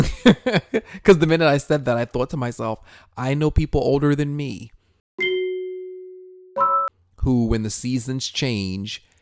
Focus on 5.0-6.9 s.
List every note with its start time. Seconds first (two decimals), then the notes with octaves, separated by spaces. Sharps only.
5.19 F#4 C7 G7
6.56 C#5 B5 C6 E6